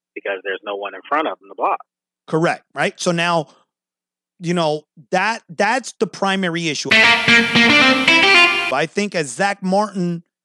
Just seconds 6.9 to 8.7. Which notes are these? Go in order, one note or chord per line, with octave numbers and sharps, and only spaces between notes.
A3
A#3
A#3
A#3
D4
C4
E4
G4
F4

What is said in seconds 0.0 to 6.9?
because there's no one in front of them to block. Correct. Right. So now, you know that that's the primary issue.